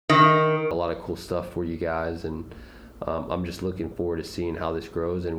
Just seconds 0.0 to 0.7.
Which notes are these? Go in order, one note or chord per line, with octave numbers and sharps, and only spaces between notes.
D#3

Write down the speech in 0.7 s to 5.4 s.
a lot of cool stuff for you guys, and um, I'm just looking forward to seeing how this grows, and